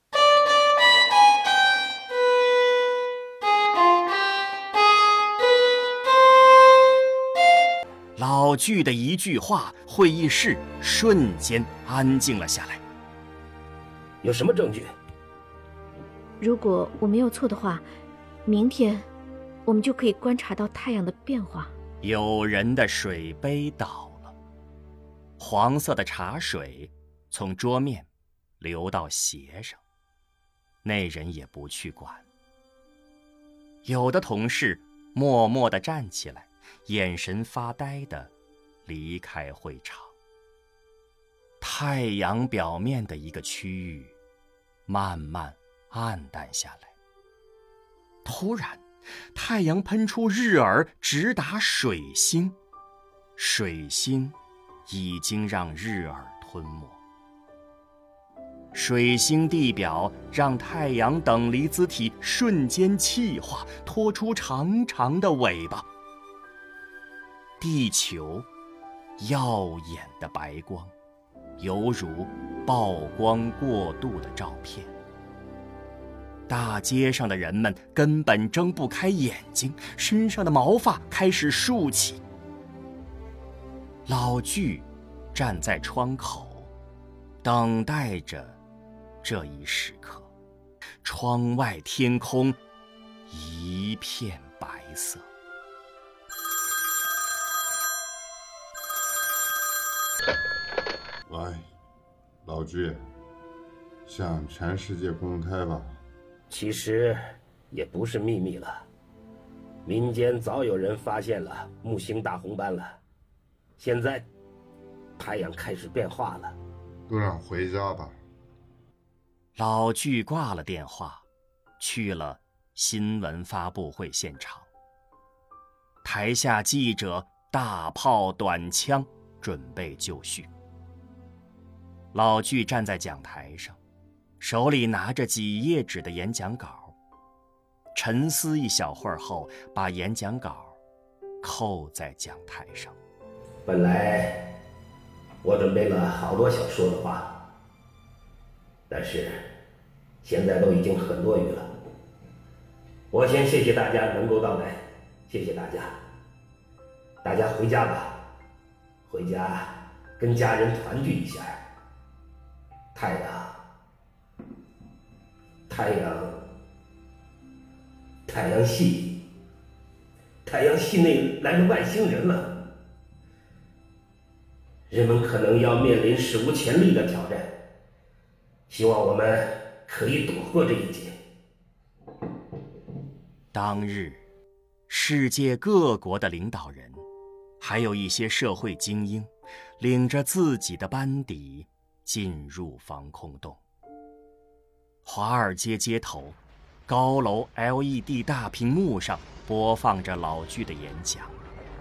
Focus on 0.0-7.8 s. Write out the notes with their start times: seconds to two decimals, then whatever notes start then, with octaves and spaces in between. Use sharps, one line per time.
0.14 D5
0.47 D5
0.79 B5
1.12 G#5
1.45 G5
2.11 B4
3.42 G#4
3.76 F4
4.09 G4
4.74 G#4
5.40 B4
6.05 C5
7.36 F5